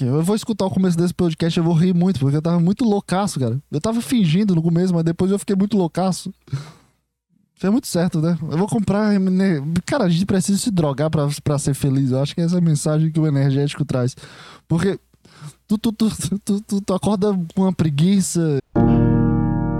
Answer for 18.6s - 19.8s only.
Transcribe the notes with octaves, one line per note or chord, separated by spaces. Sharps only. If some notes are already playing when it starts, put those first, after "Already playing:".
F#1 F#2 A#2 D#3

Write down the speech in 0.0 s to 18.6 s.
Eu vou escutar o começo desse podcast, eu vou rir muito, porque eu tava muito loucaço, cara. Eu tava fingindo no começo, mas depois eu fiquei muito loucaço. Foi muito certo, né? Eu vou comprar. Né? Cara, a gente precisa se drogar pra, pra ser feliz. Eu acho que essa é a mensagem que o energético traz. Porque tu, tu, tu, tu, tu, tu acorda com uma preguiça,